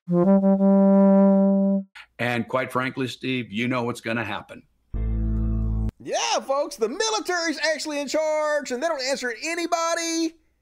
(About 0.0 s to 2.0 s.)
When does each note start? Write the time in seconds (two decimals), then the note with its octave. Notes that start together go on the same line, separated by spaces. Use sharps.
0.08 F3
0.25 G3
0.40 G3
0.57 G3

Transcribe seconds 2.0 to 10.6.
And quite frankly, Steve, you know what's going to happen. Yeah, folks, the military's actually in charge and they don't answer anybody.